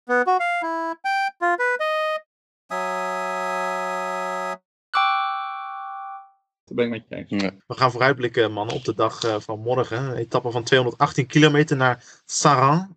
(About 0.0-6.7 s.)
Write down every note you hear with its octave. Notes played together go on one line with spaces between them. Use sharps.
B3
F#4
F5
E4
G5
F4
B4
D#5
F#3 E5 G#5 D#6
G5 C#6 D6 E6 F#6